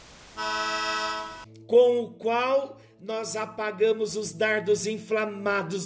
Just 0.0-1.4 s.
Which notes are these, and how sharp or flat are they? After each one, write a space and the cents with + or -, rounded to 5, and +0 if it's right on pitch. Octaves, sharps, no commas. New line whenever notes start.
A3 -40 E4 -20